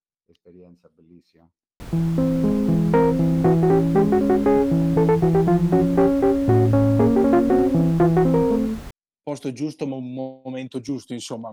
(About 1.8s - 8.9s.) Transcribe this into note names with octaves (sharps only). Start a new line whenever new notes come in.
E3
C4
G#3
E3
C4 A#4
E3
E3 F#4
F#4
C#4 G4
G#3 G4
F#4
C#4
F#4
C#4 G#4
E3
E3 A4
A4
E3 F#4
G4
F3 F4
C#4 F#4
C#4 G4
C#4 G4
A2 F#4
C#4
A#3 G#4
G4
C#4
F4
C4 F#4
E3
E3 F4
F#4
C4
A#4
A3